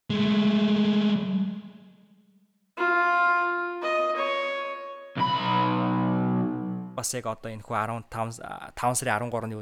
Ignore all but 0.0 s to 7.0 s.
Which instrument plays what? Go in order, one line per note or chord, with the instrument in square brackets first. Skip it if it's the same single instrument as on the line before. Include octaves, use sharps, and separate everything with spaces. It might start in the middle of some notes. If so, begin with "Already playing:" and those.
[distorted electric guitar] G#3 A3
[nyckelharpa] F4
D#5
C#5
[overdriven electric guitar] B1 B5